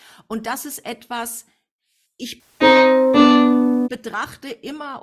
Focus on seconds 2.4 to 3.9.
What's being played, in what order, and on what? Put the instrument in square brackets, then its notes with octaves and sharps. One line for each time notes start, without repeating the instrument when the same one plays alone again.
[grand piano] C4 [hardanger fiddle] D#4
[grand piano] B3 [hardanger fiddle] D4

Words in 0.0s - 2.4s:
Und das ist etwas, ich